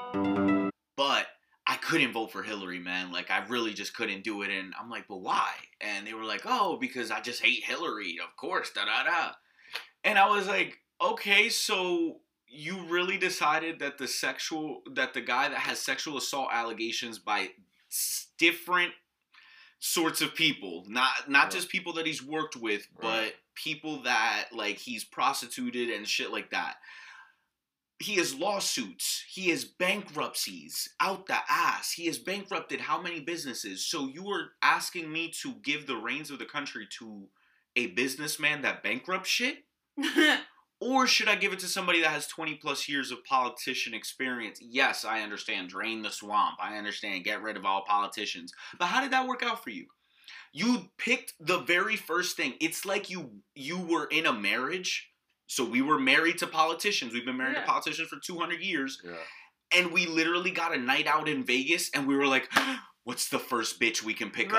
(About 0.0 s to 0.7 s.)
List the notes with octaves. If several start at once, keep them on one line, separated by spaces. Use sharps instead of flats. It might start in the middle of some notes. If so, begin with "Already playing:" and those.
Already playing: B3 F#5
G2
F5
G2
E5